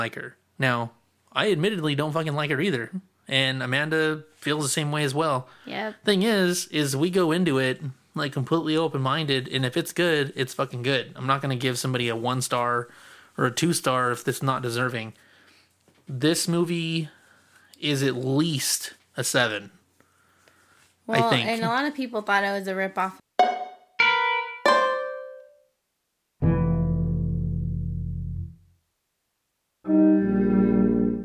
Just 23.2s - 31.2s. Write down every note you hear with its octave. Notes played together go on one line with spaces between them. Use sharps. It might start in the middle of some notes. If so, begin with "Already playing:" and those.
F#5
A#4 B4
C5 D5
F1 F2 E3
G3 D#4
A#1